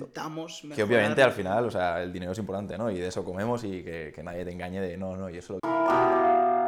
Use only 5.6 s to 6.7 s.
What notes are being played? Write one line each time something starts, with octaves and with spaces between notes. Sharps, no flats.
E3 A#4
B2 G4 A#5
F5